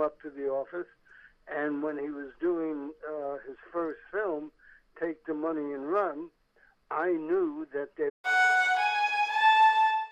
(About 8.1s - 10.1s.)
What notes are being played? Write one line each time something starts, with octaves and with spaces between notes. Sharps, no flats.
F#5
G#5
A5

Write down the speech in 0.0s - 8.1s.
up to the office, and when he was doing uh, his first film, Take the Money and Run, I knew that they